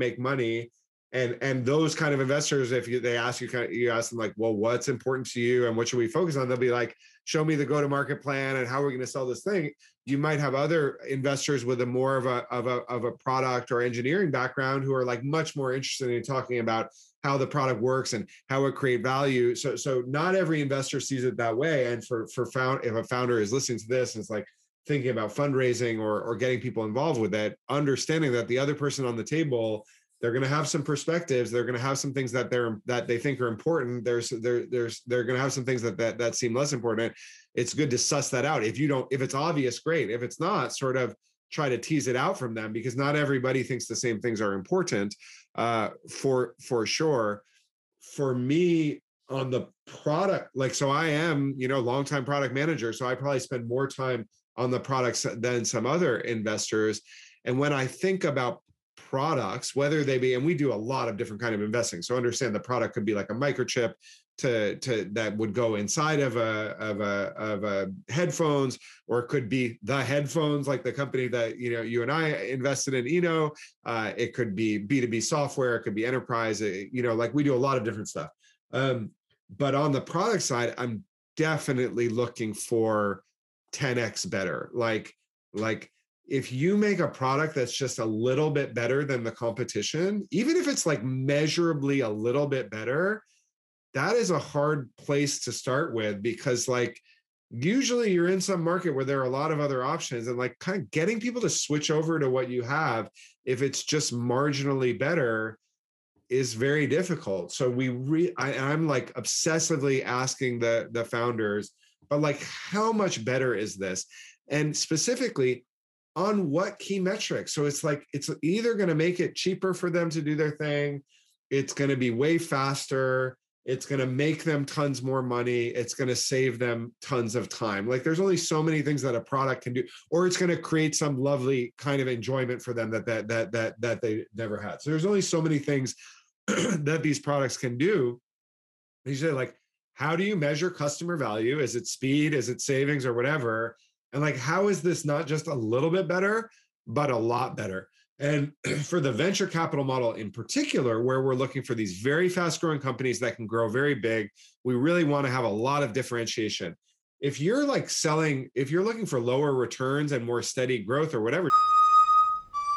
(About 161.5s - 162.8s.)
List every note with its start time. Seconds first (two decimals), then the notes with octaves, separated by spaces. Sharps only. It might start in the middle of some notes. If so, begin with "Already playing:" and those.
Already playing: D#6
162.53 D6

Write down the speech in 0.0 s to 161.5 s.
make money and and those kind of investors if you, they ask you kind of, you ask them like well what's important to you and what should we focus on? They'll be like show me the go to market plan and how we're going to sell this thing. You might have other investors with a more of a of a of a product or engineering background who are like much more interested in talking about how the product works and how it create value. So so not every investor sees it that way. And for for found if a founder is listening to this and it's like thinking about fundraising or or getting people involved with it understanding that the other person on the table they're going to have some perspectives they're going to have some things that they're that they think are important there's there, there's they're going to have some things that, that that seem less important. It's good to suss that out. If you don't if it's obvious great. If it's not sort of try to tease it out from them because not everybody thinks the same things are important uh, for for sure. For me on the product like so i am you know long time product manager so i probably spend more time on the products than some other investors. And when i think about products whether they be and we do a lot of different kind of investing. So understand the product could be like a microchip to to that would go inside of a of a of a headphones or it could be the headphones like the company that you know you and I invested in Eno. Uh, it could be B2B software it could be enterprise it, you know like we do a lot of different stuff. Um, but on the product side I'm definitely looking for 10x better. Like like if you make a product that's just a little bit better than the competition, even if it's like measurably a little bit better, that is a hard place to start with because like usually you're in some market where there are a lot of other options and like kind of getting people to switch over to what you have if it's just marginally better is very difficult. So we re I, I'm like obsessively asking the the founders, but like how much better is this? And specifically, on what key metrics. So it's like it's either going to make it cheaper for them to do their thing, it's going to be way faster, it's going to make them tons more money, it's going to save them tons of time. Like there's only so many things that a product can do or it's going to create some lovely kind of enjoyment for them that that that that that they never had. So there's only so many things that these products can do. You say like how do you measure customer value? Is it speed? Is it savings or whatever? And like, how is this not just a little bit better, but a lot better? And for the venture capital model in particular, where we're looking for these very fast growing companies that can grow very big, we really want to have a lot of differentiation. If you're like selling, if you're looking for lower returns and more steady growth or whatever,